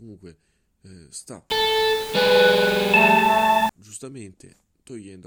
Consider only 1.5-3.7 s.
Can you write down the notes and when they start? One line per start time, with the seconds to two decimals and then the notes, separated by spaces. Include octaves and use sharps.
1.51 A4
2.15 G3 G#4 B4
2.94 A3 A5